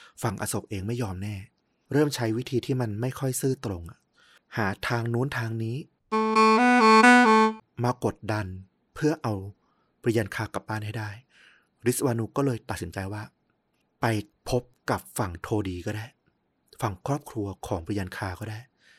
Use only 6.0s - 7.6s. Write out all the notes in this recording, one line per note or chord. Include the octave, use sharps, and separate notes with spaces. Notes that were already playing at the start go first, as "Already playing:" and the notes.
A3
A3
B3
A3
B3
A3